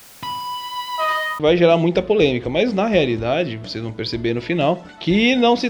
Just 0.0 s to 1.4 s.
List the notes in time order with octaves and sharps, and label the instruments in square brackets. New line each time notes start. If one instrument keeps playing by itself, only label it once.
[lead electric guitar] B5
[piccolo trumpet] D#5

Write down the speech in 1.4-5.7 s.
vai gerar muita polêmica, mas na realidade, vocês vão perceber no final, que não se